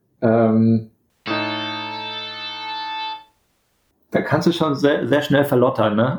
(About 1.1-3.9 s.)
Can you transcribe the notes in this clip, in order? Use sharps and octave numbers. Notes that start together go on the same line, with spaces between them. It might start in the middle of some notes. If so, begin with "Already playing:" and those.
A2 D#4 A4